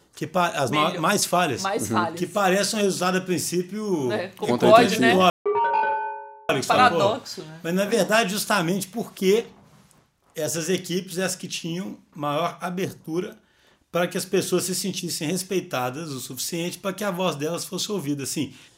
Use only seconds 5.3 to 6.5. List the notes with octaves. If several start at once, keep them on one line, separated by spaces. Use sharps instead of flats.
G#4
A#5
C#5
A5
C#5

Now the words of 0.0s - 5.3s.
Que as Melhor. mais falhas. Mais falhas. Que parecem um resultado, a princípio, É, pode, né?